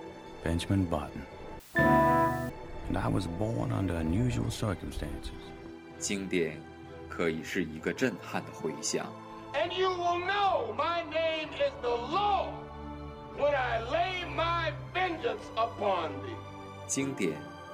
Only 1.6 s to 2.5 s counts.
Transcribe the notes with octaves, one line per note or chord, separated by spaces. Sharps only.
D2 B2 B3 E4 A6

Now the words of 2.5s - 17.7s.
And I was born under unusual circumstances. 经典可以是一个震撼的回响，And you will know my name is the Lord when I lay my vengeance upon thee. 经典